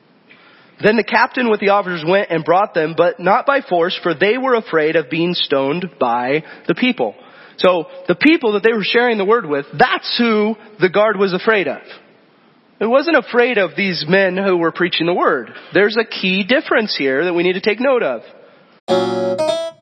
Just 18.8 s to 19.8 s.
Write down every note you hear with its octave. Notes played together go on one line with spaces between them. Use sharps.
A#2 F#3 C#4
D#4
E4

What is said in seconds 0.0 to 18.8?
Then the captain with the officers went and brought them, but not by force, for they were afraid of being stoned by the people. So the people that they were sharing the word with, that's who the guard was afraid of. It wasn't afraid of these men who were preaching the word. There's a key difference here that we need to take note of.